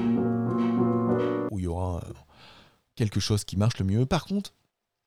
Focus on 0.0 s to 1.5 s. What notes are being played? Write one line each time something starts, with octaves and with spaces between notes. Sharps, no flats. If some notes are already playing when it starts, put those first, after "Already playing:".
Already playing: A#2 F#3 A#3
A#2 F#3 A#3
A#2 F#3 B3 F4
A#2 F#3 B3 F4
F#3 B3 D4 F#4 A#4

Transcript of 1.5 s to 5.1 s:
il y aura quelque chose qui marche le mieux. Par contre,